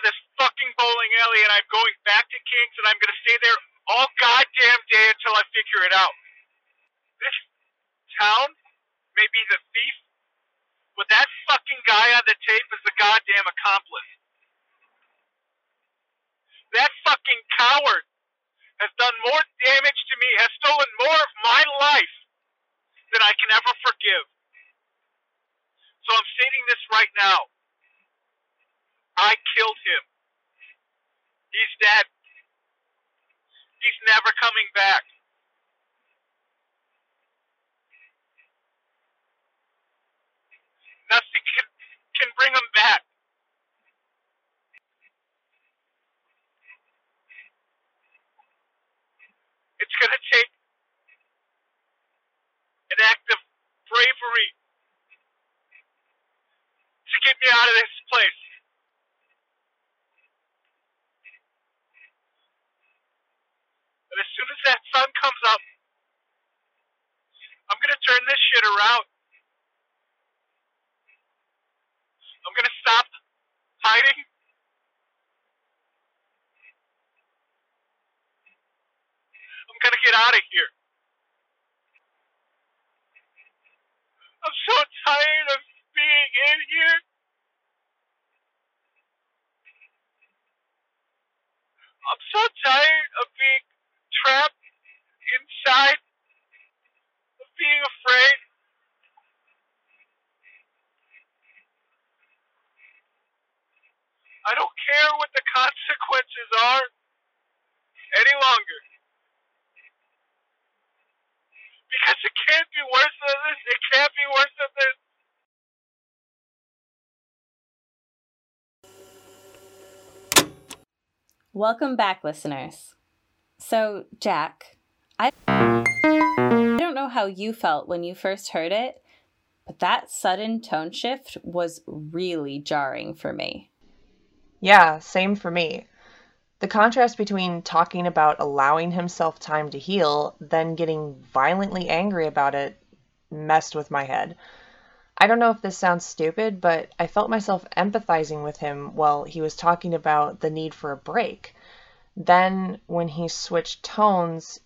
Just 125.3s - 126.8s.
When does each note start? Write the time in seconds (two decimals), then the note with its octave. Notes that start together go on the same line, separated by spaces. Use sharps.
125.48 C2
125.60 A#2
125.86 C7
126.04 D#4
126.21 B5
126.37 B2
126.51 A#3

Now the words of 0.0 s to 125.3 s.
this fucking bowling alley and I'm going back to King's and I'm gonna stay there all goddamn day until I figure it out. This town may be the thief, but that fucking guy on the tape is the goddamn accomplice. That fucking coward has done more damage to me, has stolen more of my life than I can ever forgive. So I'm stating this right now. I killed him. He's dead. He's never coming back. Nothing can, can bring him back. It's going to take an act of bravery to get me out of this place. And as soon as that sun comes up, I'm going to turn this shit around. I'm going to stop hiding. I'm going to get out of here. I'm so tired of being in here. I'm so tired of being trapped inside, of being afraid. I don't care what the consequences are any longer. Because it can't be worse than this. It can't be worse than this. Welcome back, listeners. So, Jack, I